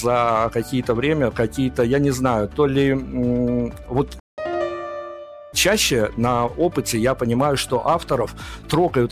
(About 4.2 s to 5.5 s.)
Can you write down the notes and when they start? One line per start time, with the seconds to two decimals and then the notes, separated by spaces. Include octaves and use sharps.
4.38 D#5
4.45 F4
4.53 D#5
4.61 D5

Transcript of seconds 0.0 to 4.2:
за какие-то время, какие-то, я не знаю, то ли вот